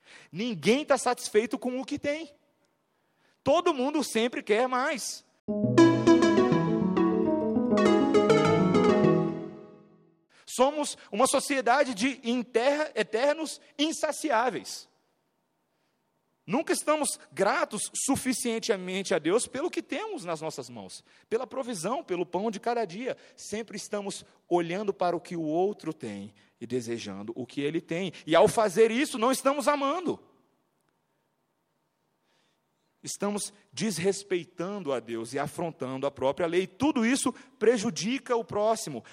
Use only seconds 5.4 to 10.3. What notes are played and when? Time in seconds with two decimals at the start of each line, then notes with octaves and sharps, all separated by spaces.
5.48 G#3
5.63 B2
5.77 C#4 E4
5.92 A3
6.07 B3 E4
6.22 G#3 E4
6.37 B3 F#4
6.52 E3 E4
6.67 A3
6.81 F#3
6.96 E4 F#4
7.12 A3
7.25 D#4
7.41 A3
7.56 B3
7.71 G#3
7.77 F#4
7.85 E4 G#4
8.00 C#4
8.14 G#3 G#4
8.29 D#3 A4
8.37 G#4
8.45 A1 A4
8.59 F#3
8.74 B3 G#4
8.84 G#4
8.88 G#3 F#4
9.03 E3 F#4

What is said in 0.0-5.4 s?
Ninguém está satisfeito com o que tem. Todo mundo sempre quer mais.